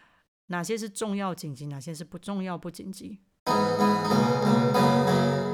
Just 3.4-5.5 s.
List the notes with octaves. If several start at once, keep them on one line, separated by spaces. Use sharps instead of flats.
G#2 E3 B3 D#4
G#2 E3 B3
D#4
C#2 B2 A#3 C#4
C#2 B2 A#3
F#2 C#3 F#3 A#3 B3
F#2 C#3 F#3 A#3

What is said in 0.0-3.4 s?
哪些是重要紧急，哪些是不重要不紧急